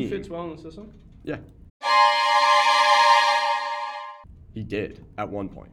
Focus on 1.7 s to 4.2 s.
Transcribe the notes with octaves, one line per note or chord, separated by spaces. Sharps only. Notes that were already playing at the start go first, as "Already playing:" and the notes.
D5 G#5 A#5 C6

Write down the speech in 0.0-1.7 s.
he fits well in the system? Yeah.